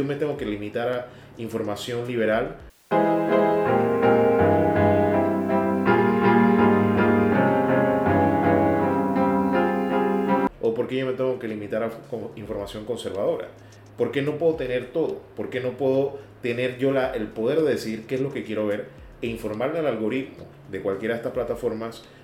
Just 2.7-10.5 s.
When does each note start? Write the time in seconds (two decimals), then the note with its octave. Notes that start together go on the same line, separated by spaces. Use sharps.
2.91 E3 G#3 E4 G#4 C5
3.28 E3 G#3 E4 G#4 C5
3.65 A#2 G#3 C4 G4 A#4
4.02 A#2 G#3 C4 G4 A#4
4.39 G2 E3 G#3
4.75 G2 E3 G#3
5.12 G3 C4 E4
5.49 G3 C4 E4
5.85 A#2 G3 A#3 F4 G#4
6.22 A#2 G3 A#3 F4 G#4
6.58 G#2 G3 A#3 F4 G#4
6.95 G#2 G3 A#3 F4 G#4
7.32 C3 F3 G#3 C#4
7.68 C3 F3 G#3 C#4
8.06 G2 E3 G#3 C#4
8.43 G2 E3 G#3 C#4
8.80 C#3 G3 C4
9.15 C#3 G3 C4
9.53 G3 C4 F4 G#4
9.90 G3 C4 F4 G#4
10.27 C#3 G3 C4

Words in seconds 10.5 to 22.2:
o por qué yo me tengo que limitar a información conservadora? ¿Por qué no puedo tener todo? ¿Por qué no puedo tener yo la, el poder de decir qué es lo que quiero ver e informarle al algoritmo de cualquiera de estas plataformas